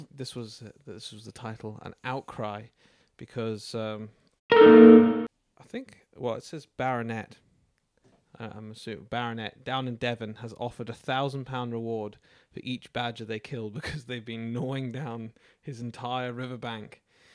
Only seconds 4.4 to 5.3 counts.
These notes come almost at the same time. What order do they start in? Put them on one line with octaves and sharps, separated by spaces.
A#4 A4 D#4 A#3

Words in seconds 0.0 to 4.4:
This was uh, this was the title, an outcry, because um,